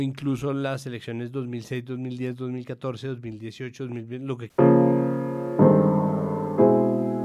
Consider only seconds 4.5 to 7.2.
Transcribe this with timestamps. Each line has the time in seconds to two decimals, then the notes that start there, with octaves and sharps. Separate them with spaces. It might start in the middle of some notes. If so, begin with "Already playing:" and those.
4.58 C#3 F3 A#3
5.59 G1 G2 D#3 G#3 C4
6.58 B2 G#3 C4 E4 G#4